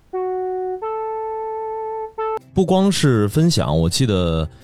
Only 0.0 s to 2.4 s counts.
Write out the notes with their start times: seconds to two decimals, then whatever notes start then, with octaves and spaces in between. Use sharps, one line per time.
0.13 F#4
0.82 A4
2.18 A4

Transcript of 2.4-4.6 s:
不光是分享，我记得。